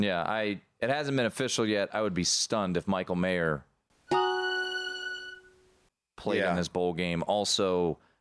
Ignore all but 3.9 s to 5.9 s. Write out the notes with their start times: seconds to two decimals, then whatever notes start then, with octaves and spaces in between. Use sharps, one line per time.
4.11 F#4 G#5 A#5 D#6 F#6